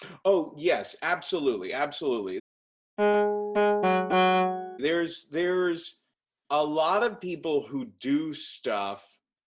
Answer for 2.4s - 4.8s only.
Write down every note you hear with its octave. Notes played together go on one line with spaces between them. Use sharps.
G#3
G#3
F#3
F#3